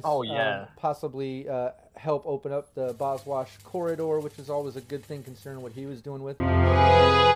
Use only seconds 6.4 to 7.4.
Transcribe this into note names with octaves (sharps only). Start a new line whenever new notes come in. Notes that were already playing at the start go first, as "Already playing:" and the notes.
Already playing: F2 C3 F3
G#4 B4